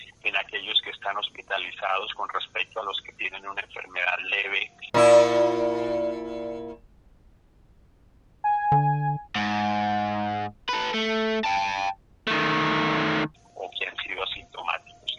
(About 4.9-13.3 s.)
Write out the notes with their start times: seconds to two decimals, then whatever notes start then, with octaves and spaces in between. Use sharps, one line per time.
4.94 A#2 E4
8.44 G#5
8.72 D3
9.36 G#2
10.69 A4 B4
10.94 A3
11.44 G5 A5
12.27 D#3 A3